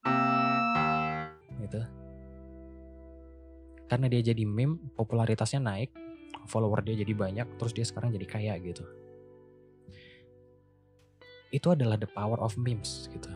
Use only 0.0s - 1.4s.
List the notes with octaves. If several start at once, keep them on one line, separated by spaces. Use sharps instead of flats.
C3 A#3 E6
D#2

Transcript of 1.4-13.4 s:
Gitu. Karena dia jadi meme, popularitasnya naik, follower dia jadi banyak, terus dia sekarang jadi kaya gitu. Itu adalah the power of memes gitu.